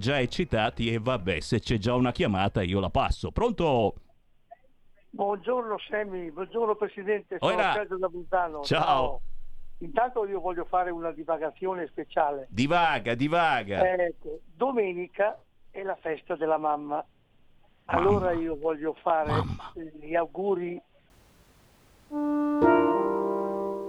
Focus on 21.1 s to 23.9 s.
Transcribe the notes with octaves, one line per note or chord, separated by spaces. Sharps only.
D4
E4 F4 A#4
G3